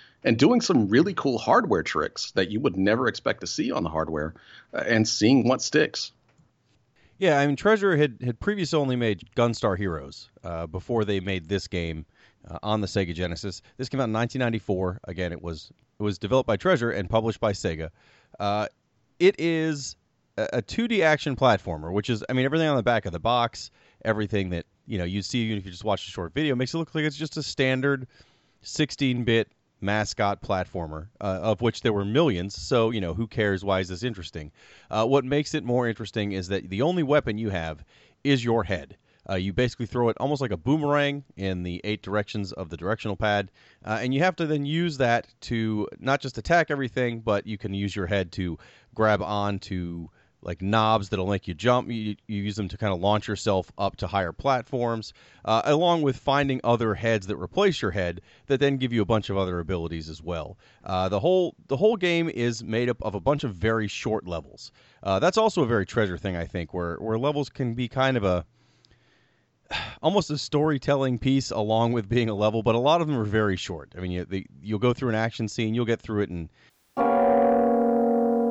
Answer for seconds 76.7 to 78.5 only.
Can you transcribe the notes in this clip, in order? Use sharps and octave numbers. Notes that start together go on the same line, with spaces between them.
A#3 B3 C#4 G4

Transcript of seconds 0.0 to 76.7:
and doing some really cool hardware tricks that you would never expect to see on the hardware, uh, and seeing what sticks. Yeah, I mean, Treasure had had previously only made Gunstar Heroes uh, before they made this game uh, on the Sega Genesis. This came out in 1994. Again, it was it was developed by Treasure and published by Sega. Uh, it is a 2D action platformer, which is, I mean, everything on the back of the box, everything that you know you see if you just watch a short video makes it look like it's just a standard 16-bit mascot platformer, uh, of which there were millions. So you know, who cares? Why is this interesting? Uh, what makes it more interesting is that the only weapon you have is your head. Uh, you basically throw it almost like a boomerang in the eight directions of the directional pad, uh, and you have to then use that to not just attack everything, but you can use your head to grab on to like knobs that'll make you jump. You, you use them to kind of launch yourself up to higher platforms, uh, along with finding other heads that replace your head that then give you a bunch of other abilities as well. Uh, the whole the whole game is made up of a bunch of very short levels. Uh, that's also a very treasure thing, I think, where where levels can be kind of a almost a storytelling piece along with being a level, but a lot of them are very short. I mean, you, you'll go through an action scene, you'll get through it in